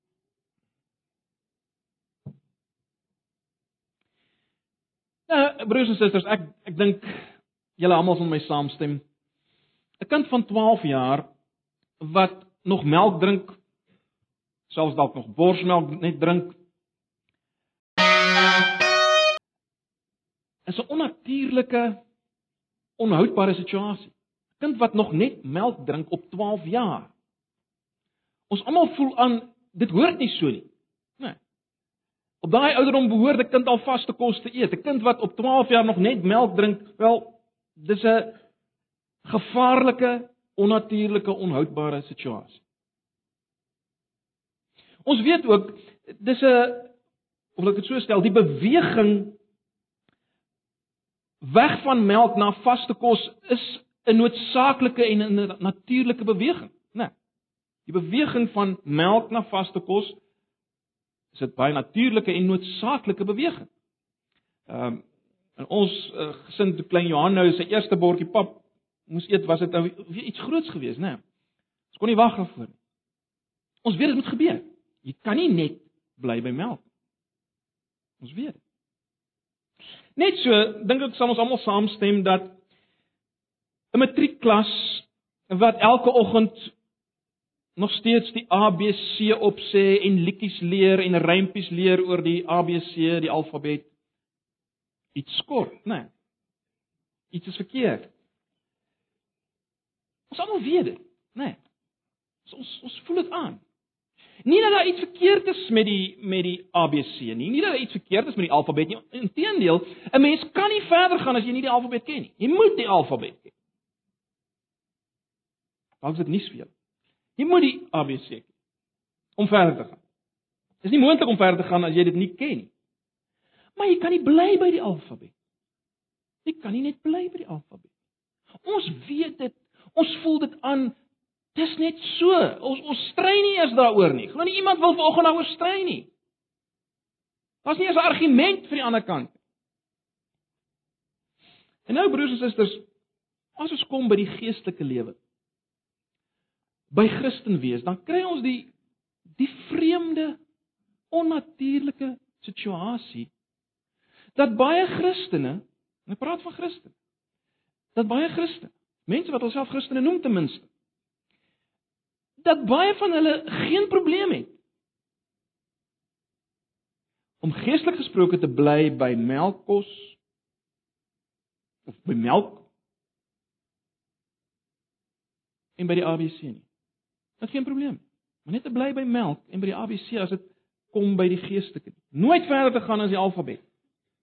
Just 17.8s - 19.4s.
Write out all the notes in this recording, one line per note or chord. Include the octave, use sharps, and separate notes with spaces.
F#3 D#5
G5
F#4 D#5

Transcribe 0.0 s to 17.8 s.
Nou, broers en susters, ek ek dink julle almal van my saamstem. 'n Kind van 12 jaar wat nog melk drink, selfs dalk nog borsmelk net drink,